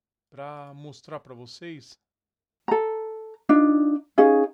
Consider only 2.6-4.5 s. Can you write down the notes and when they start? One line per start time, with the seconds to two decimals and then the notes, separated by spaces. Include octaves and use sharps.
2.68 A4 A#5
3.49 D4 D#4 F4
4.18 C#4 D#4 G#4 F5